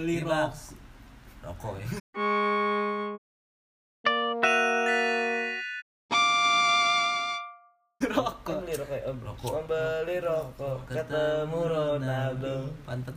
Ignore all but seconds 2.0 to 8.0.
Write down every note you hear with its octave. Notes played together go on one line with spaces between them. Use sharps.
G#3 C#6
A#3 D5
F#4 E5 F#6 D#7 F7
A6 B6
F5 D6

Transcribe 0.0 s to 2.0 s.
Di rok box. Rokok ya